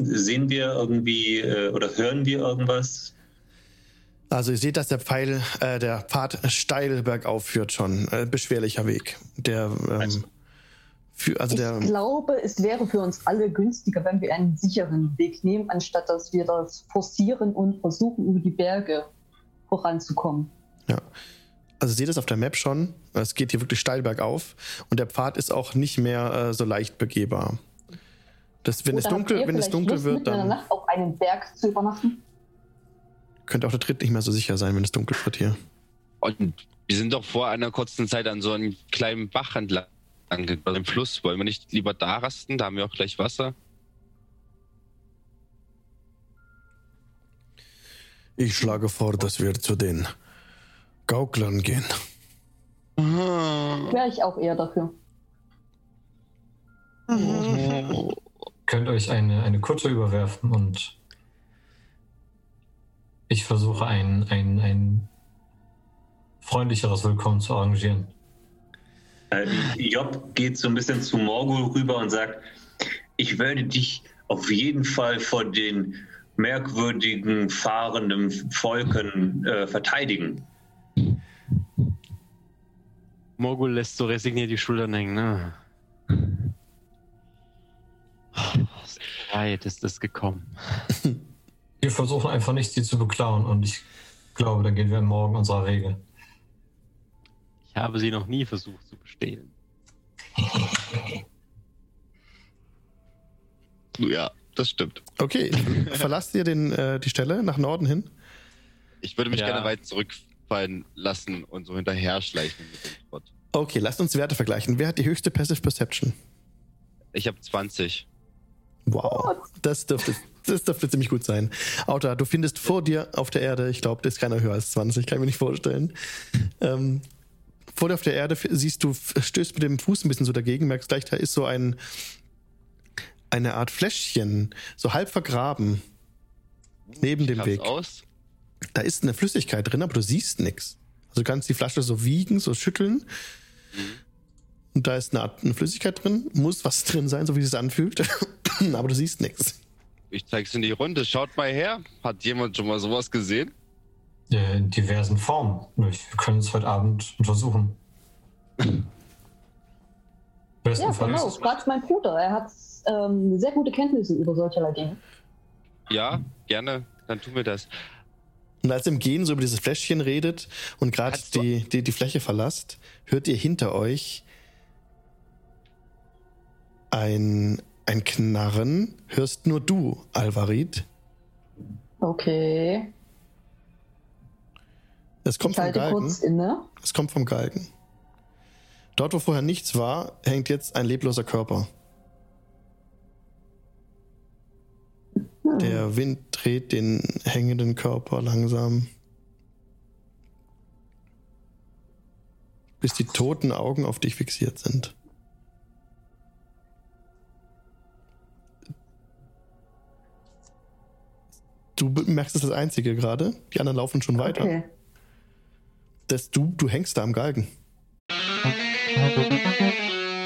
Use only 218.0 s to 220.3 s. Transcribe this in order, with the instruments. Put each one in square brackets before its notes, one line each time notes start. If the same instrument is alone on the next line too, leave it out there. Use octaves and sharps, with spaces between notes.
[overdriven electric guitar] F3
F#3
G3
G#3
[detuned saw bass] C3 [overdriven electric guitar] A3
[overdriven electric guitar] A#3
B3
A#3
[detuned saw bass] C3
C#3
C3
[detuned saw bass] C#3 [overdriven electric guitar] A3
[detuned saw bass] F#3 [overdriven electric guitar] B3
[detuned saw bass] G3 [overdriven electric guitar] A#3
[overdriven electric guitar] A3
G#3
F#3